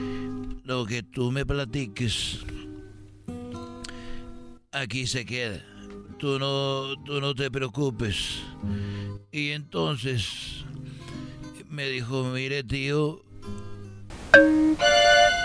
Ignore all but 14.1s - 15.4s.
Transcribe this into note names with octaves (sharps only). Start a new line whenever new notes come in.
D#4 C#5 G6
D5 F5 F#6